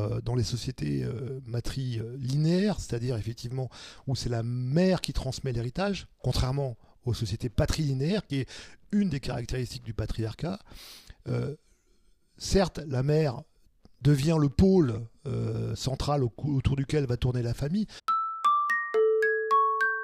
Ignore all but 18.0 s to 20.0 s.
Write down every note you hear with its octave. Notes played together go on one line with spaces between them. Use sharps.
E6
D6
A#6
A4
G#6
C#6
G6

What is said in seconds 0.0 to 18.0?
dans les sociétés euh, matrilinéaires, c'est-à-dire effectivement où c'est la mère qui transmet l'héritage, contrairement aux sociétés patrilinéaires, qui est une des caractéristiques du patriarcat, euh, certes la mère devient le pôle euh, central autour duquel va tourner la famille,